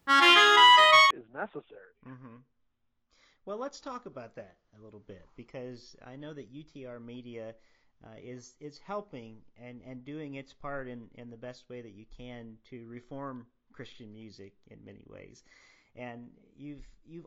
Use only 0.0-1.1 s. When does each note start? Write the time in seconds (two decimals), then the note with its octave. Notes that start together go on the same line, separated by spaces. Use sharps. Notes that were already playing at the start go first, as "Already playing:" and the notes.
0.08 C#4
0.21 F4
0.36 G#4
0.57 B5
0.78 D#5
0.92 C#6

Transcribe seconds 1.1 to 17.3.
is necessary hmm Well, let's talk about that a little bit because I know that UTR Media uh, is is helping and, and doing its part in, in the best way that you can to reform Christian music in many ways. And you've you've